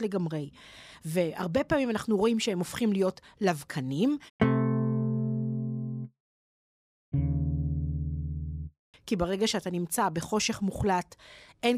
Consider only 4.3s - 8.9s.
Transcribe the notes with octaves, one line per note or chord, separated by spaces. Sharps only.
C3 A3
D#2 C#3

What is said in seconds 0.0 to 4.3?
לגמרי. והרבה פעמים אנחנו רואים שהם הופכים להיות לבקנים,